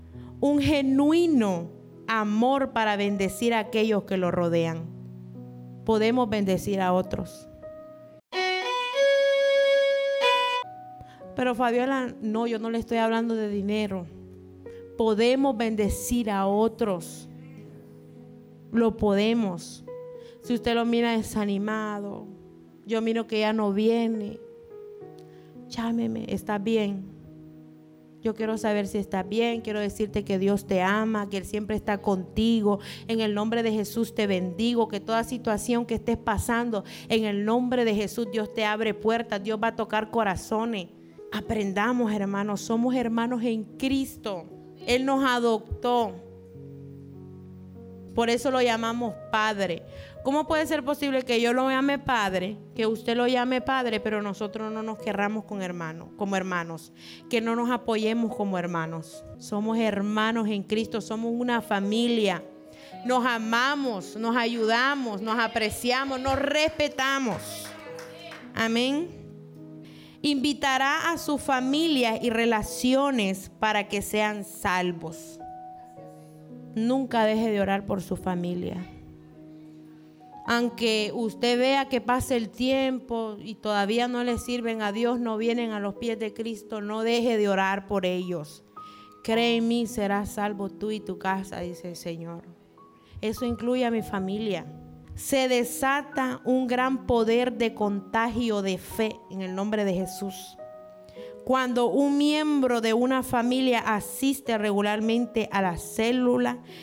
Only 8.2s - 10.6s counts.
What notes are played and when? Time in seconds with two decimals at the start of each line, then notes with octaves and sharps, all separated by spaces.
8.32 F#4
8.63 B4
8.94 C#5
10.21 B4